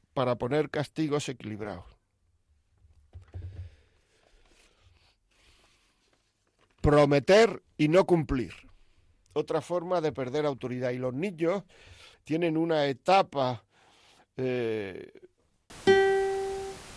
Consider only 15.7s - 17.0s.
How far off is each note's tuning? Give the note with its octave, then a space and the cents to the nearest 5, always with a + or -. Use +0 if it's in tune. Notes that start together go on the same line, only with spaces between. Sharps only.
G4 -15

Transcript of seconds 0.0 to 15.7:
para poner castigos equilibrados. prometer y no cumplir. Otra forma de perder autoridad. Y los niños tienen una etapa eh,